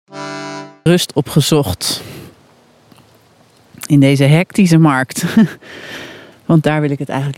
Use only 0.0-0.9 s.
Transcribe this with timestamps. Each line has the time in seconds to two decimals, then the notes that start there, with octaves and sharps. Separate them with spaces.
0.11 D3 G3 E4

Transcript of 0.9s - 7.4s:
rust opgezocht in deze hectische markt. Want daar wil ik het eigenlijk